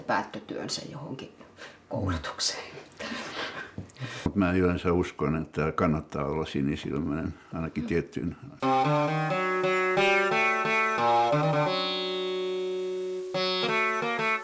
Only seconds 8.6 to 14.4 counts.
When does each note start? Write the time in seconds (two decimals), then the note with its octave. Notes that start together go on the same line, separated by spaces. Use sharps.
8.62 C3
8.85 D3
9.07 D#3
9.30 F#3
9.63 F#3
9.97 G3
10.31 A3
10.65 A3
10.98 A#2
11.32 D3
11.43 D#3
11.53 D3
11.66 F#3
13.34 F#3
13.63 A#3
13.68 A3
14.02 A#3
14.19 A3